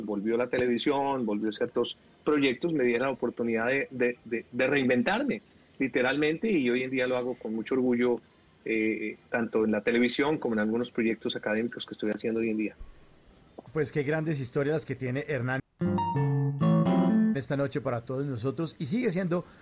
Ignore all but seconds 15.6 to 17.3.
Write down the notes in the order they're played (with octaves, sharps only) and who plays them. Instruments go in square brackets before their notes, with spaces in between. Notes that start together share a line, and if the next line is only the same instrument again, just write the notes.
[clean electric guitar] G2 F3
A#5
C#3 A4
E3 A3 C#5
F3 F#3 C4 C#4 E4 G4
A3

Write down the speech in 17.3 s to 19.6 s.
esta noche para todos nosotros y sigue siendo